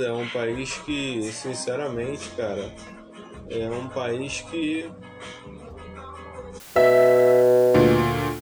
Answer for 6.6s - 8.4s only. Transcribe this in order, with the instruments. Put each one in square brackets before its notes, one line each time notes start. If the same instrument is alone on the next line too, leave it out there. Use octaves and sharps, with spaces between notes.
[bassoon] B2 [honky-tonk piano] E5
[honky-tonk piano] D2 A#2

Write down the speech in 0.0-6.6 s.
É um país que, sinceramente, cara, é um país que